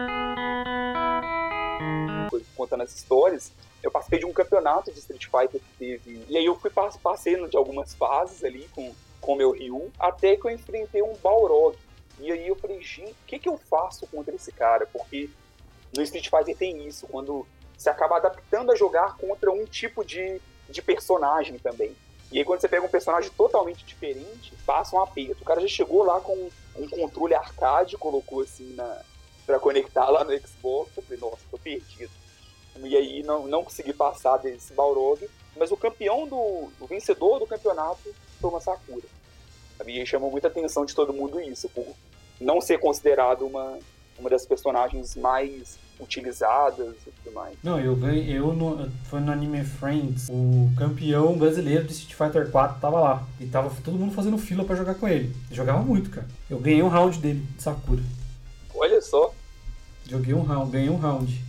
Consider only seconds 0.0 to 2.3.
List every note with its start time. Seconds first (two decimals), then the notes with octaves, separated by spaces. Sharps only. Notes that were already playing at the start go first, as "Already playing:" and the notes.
Already playing: B3
0.08 G#4
0.37 B3
0.66 B3
0.95 E4
1.22 E4
1.51 G#4
1.80 D#3
2.08 G#3